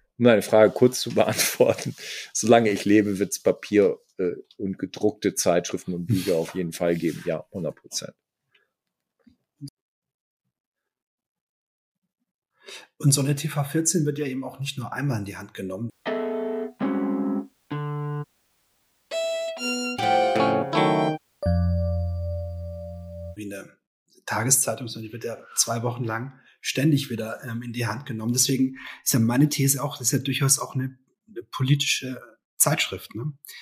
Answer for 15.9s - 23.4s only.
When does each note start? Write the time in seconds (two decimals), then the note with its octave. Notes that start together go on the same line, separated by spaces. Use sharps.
16.07 B3 G#4 A4 D#5 E5
16.81 G3 G#3 C4 C#4 F#4
17.72 D3
19.12 E5
19.60 B3 F6
19.98 A2 F3 G4 F#5 G5
20.36 F2 A2 C#3 C#4
20.73 D#3 F#3 A3 E4 G5
21.43 F2 D5